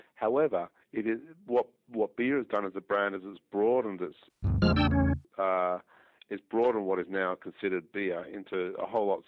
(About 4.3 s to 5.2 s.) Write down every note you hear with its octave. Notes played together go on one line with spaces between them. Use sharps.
D2 G2
E2 C#3 F3 G#3 A3 F6
D4 G5 E6
C#4